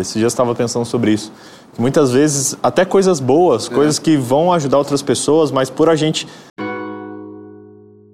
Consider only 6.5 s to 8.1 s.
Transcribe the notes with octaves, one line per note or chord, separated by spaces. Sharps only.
G#2 F#4 B4 F#5